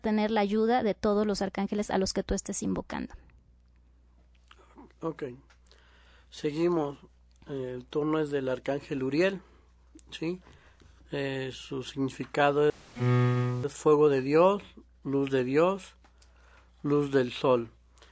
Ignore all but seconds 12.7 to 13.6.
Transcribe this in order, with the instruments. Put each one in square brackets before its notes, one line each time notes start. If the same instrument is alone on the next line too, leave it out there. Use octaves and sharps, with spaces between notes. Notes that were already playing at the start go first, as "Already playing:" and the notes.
[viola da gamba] B2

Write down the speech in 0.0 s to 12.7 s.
tener la ayuda de todos los arcángeles a los que tú estés invocando. Ok. Seguimos. El turno es del arcángel Uriel. ¿sí? Eh, su significado